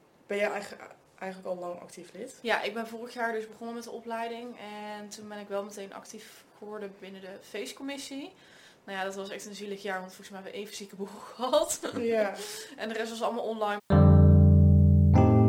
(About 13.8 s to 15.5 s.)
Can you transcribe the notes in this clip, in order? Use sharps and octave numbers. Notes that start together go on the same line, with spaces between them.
F2 D3 G3
A2 A3 C4 D#4 G4